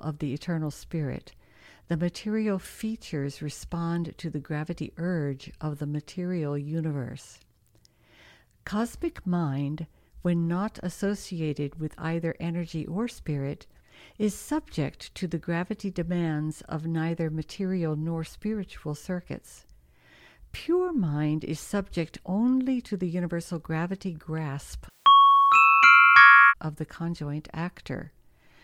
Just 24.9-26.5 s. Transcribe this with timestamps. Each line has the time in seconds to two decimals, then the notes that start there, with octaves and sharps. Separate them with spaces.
25.06 C#6
25.52 E6 D#7 E7
25.83 E6 F6 C7 D7 F#7
26.16 C#6 D6 F6 G#6 A#6 C#7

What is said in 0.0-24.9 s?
of the eternal spirit the material features respond to the gravity urge of the material universe. Cosmic mind, when not associated with either energy or spirit, is subject to the gravity demands of neither material nor spiritual circuits. Pure mind is subject only to the universal gravity grasp